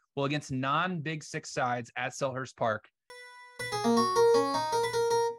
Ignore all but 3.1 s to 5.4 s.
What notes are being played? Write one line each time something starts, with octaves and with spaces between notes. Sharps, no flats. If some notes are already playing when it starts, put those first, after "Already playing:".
Already playing: B4
B4
G#4
A#3
F#4
A#4
C#4
D#4
A#4
B4
A#4
A#4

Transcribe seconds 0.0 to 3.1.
Well, against non big six sides at Selhurst Park,